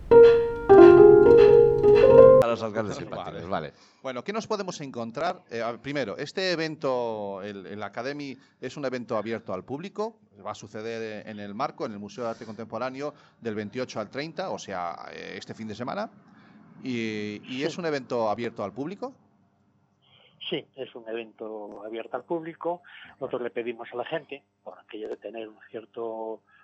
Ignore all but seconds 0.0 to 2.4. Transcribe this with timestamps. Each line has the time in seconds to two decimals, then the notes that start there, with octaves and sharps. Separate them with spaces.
0.11 A#4
0.69 G4
0.78 F4
0.87 G4
0.97 G#4
1.26 A#4
1.38 G#4
1.48 A#4
1.83 G#4
1.93 A#4
2.03 C5
2.10 A#4
2.18 C5